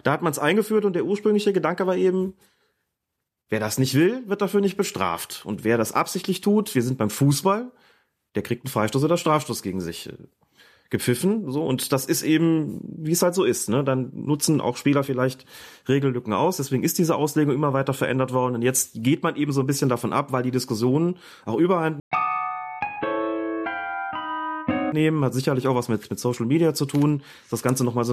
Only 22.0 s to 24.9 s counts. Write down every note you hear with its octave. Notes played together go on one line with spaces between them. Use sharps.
F#5 A5 D6 D#6
G#5
E4 A4 C5 C#5
F5 G5 B5
D#4 B5
C4 D#4 C#5 F#5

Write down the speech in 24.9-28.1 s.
nehmen, hat sicherlich auch was mit, mit Social Media zu tun, das Ganze nochmal so